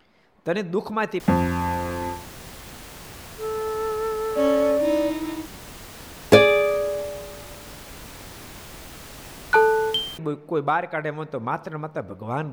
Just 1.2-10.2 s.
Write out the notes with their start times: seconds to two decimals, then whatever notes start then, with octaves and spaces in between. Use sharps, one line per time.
1.28 F2
3.38 A4
4.36 C#4 D5
4.82 D#4 E4
6.32 G#4 D5
9.53 A4 A5 F#6
9.94 G7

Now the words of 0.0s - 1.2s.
તને દુઃખમાંથી